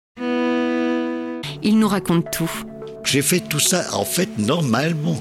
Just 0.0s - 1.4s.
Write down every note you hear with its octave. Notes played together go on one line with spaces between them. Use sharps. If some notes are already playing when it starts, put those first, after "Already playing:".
B3 E4